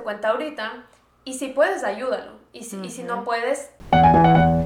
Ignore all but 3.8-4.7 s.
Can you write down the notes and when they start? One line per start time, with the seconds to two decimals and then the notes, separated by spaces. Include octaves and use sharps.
3.92 E2 F#5
4.03 G#5
4.14 E3 G#5
4.24 F#5
4.35 E2 F#5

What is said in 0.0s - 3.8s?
cuenta ahorita y si puedes, ayúdalo. Y si, y si no puedes,